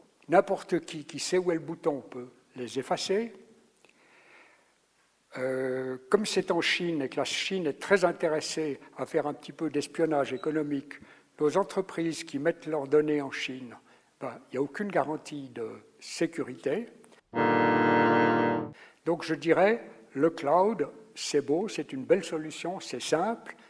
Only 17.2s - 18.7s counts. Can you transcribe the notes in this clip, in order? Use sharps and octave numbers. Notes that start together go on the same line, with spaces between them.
G2 A#2 D3 D#3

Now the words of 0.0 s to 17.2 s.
n'importe qui qui sait où est le bouton peut les effacer. Euh, comme c'est en Chine et que la Chine est très intéressée à faire un petit peu d'espionnage économique, nos entreprises qui mettent leurs données en Chine, ben, il n'y a aucune garantie de sécurité.